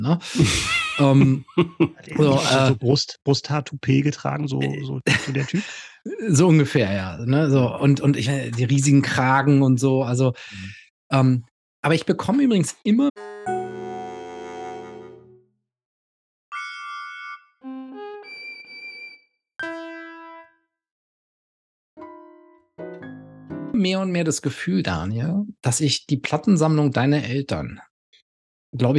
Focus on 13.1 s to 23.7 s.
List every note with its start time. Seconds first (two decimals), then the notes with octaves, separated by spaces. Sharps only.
13.17 G#3 F#5 A5
13.46 F2 B2 G#3 F#4 F#5
16.52 D6 F6 F#6 C7 C#7
17.63 C4
17.95 G#4
18.26 D7
18.67 D7
19.59 E4 G6
21.97 D#4 F4 B5
22.78 F3 D#4 F#4 B4 C#5 D#5
23.01 G#1 C4 G#6
23.50 D#3 E3 G3 C4 D4 E4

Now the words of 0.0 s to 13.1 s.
ne? ähm, so, äh, so Brust, Brusthaar-Toupet getragen, so, so, so, der Typ? So ungefähr, ja. Ne? So, und, und ich, die riesigen Kragen und so, also mhm. ähm, aber ich bekomme übrigens immer